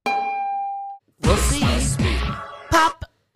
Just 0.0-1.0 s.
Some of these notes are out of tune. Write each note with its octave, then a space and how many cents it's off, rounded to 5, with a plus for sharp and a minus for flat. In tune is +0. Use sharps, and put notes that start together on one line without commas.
G5 +25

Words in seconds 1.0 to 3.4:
We'll see. Pop.